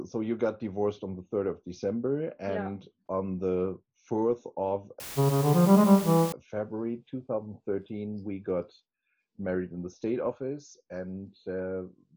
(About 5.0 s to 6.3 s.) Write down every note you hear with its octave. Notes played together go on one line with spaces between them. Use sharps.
C#3
C#3
D3
F3
G3
G#3
G3
E3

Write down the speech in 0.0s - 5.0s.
so you got divorced on the 3rd of december. Yeah. and on the 4th of